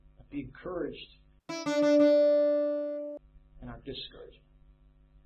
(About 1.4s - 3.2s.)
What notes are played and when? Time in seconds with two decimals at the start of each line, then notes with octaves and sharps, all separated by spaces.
1.49 E4
1.66 D4
1.82 D4
1.99 D4